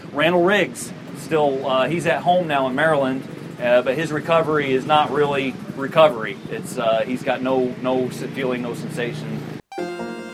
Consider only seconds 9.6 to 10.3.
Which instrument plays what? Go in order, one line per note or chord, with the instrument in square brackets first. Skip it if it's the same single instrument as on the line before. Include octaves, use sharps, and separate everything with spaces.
[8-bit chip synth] G5
[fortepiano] F3 [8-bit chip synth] C5 F5
[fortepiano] A#3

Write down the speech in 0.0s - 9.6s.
Randall Riggs. Still, uh, he's at home now in Maryland uh, but his recovery is not really recovery. It's uh, he's got no no feeling, no sensation.